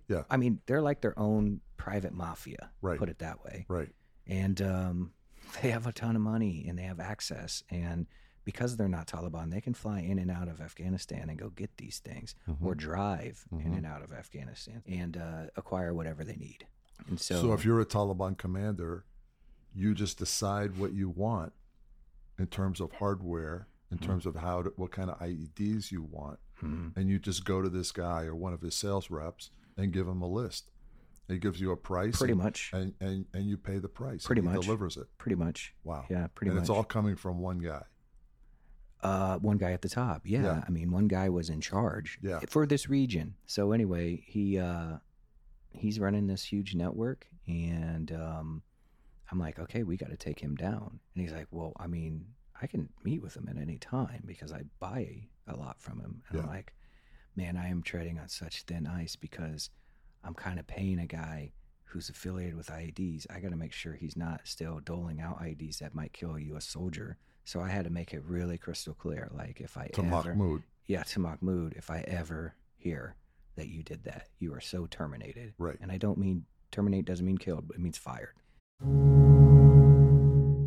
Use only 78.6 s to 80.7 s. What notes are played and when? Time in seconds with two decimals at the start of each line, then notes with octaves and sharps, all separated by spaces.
78.84 D2 C#3